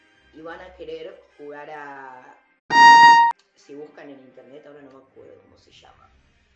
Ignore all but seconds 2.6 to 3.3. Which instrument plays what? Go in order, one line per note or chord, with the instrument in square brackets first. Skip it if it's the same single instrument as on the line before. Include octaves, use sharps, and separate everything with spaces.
[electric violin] A#5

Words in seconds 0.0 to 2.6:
Y van a querer jugar a.